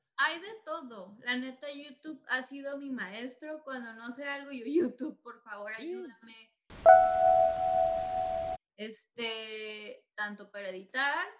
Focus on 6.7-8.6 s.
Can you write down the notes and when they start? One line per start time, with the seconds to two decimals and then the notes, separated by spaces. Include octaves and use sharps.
6.86 E5 F#5